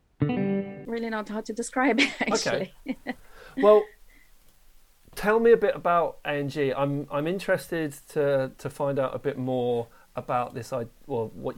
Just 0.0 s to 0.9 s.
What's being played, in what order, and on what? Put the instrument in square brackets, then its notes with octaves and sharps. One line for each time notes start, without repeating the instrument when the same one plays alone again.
[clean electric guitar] D3
B3
G3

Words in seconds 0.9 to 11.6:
really know how to describe it actually. Okay. Well, tell me a bit about A&G. I'm I'm interested to to find out a bit more about this. I well, what